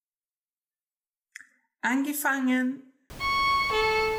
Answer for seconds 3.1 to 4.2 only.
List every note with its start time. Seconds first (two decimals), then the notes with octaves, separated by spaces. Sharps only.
3.21 C#6
3.72 A4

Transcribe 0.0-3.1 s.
Angefangen